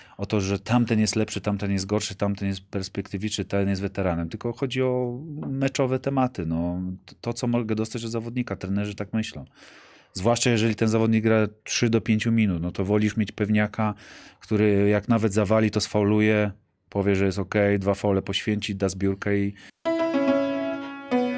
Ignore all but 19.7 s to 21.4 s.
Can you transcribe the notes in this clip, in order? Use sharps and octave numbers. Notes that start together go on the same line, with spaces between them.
E4
E4
C#4
C#4
B3